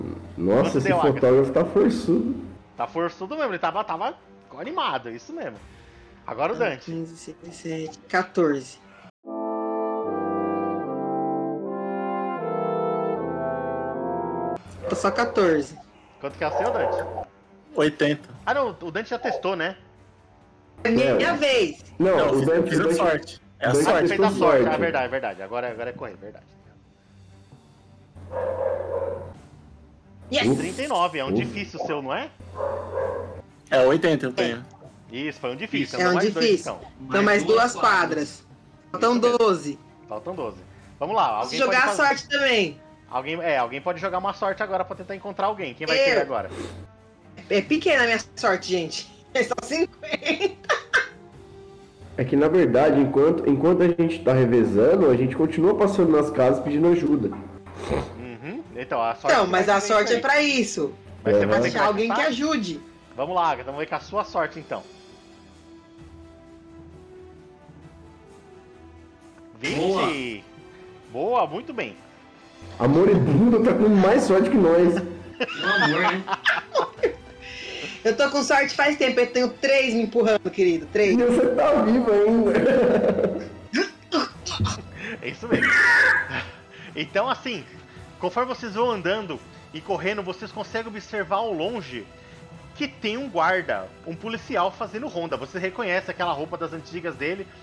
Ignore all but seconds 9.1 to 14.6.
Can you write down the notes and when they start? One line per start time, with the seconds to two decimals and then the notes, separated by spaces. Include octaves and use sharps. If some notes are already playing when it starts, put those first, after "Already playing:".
9.26 A3 C4 E4 A4 D5
10.04 G2 F3 A#3 E4 G4
10.81 D3 G3 C4 E4
11.60 G3 C4 F4
12.37 E3 G3 A#3 E4 A4
13.14 E2 C3 E3 A3
13.92 E2 C3 F3 A#3 E4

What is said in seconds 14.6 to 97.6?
Tô só 14. Quanto que é o seu, Dante? 80. Ah, não, o Dante já testou, né? É minha, É. minha vez. Não, Não, o Dante, Dante- sorte. É a Dois- sorte. ele fez a com sorte. Ah, verdade, verdade. Agora, agora é correr, verdade. Yes! 39, é um Uf. difícil seu, não é? É 80 eu tenho. Isso, foi um difícil. É um mais dois, difícil. então. Então mais duas quadras. Faltam 12. Faltam 12. Vamos lá, Posso alguém jogar a fazer- sorte também. Alguém, é, alguém pode jogar uma sorte agora pra tentar encontrar alguém. Quem vai Eu. querer agora? É pequena a minha sorte, gente. É só 50. É que na verdade, enquanto, enquanto a gente tá revezando, a gente continua passando nas casas pedindo ajuda. Uhum. Então, a sorte. Então, mas vai a sorte é pra isso. Mas você É, vai né? ter que alguém que ajude. Vamos lá, Agatha, vamos ver com a sua sorte então. 20! Boa, Boa. muito bem. A Moribunda tá com mais sorte que nós. Pelo amor, né? Eu tô com sorte faz tempo, eu tenho três me empurrando, querido. Três. E você tá vivo ainda. É isso mesmo. Então, assim, conforme vocês vão andando e correndo, vocês conseguem observar ao longe que tem um guarda, um policial fazendo ronda. Você reconhece aquela roupa das antigas dele,